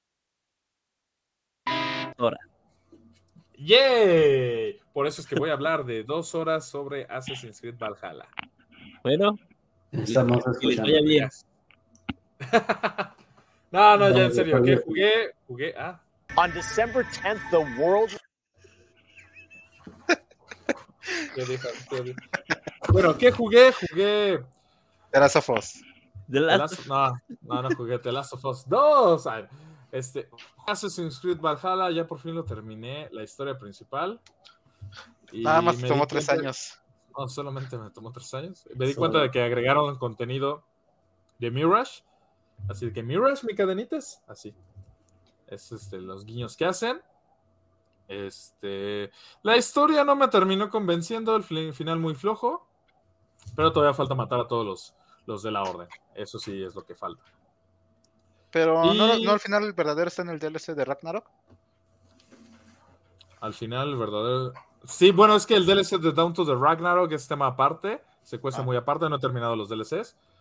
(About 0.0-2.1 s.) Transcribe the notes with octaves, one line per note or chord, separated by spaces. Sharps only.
C3 C4 D#4 E4 G#4 B5